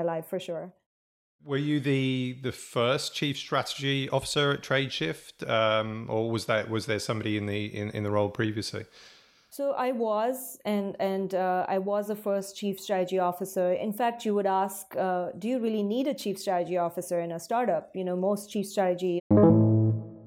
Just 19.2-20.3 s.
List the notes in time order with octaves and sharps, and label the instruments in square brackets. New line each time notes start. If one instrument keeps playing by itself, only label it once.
[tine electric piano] G#2
G#3
E3
A2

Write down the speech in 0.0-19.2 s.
life for sure. Were you the the first chief strategy officer at TradeShift, um, or was that was there somebody in the in, in the role previously? So I was, and and uh, I was the first chief strategy officer. In fact, you would ask, uh, do you really need a chief strategy officer in a startup? You know, most chief strategy